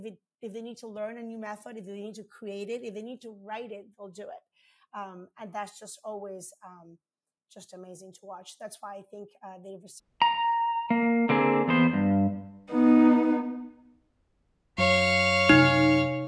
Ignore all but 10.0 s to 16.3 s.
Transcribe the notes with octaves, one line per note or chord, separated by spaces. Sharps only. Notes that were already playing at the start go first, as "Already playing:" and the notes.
A#5
A#3
D3 A#3 C4 G#4
E2 B3 C5
G2
B3 D#4
F#2 C#5 F5
C3 C4 D#4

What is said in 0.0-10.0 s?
it, if they need to learn a new method, if they need to create it, if they need to write it, they'll do it. Um, and that's just always, um, just amazing to watch. That's why I think uh, they,